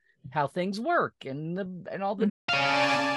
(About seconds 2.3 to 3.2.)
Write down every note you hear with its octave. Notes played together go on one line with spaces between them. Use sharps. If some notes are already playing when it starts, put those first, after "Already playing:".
C#4 D5 F5 G#5 A5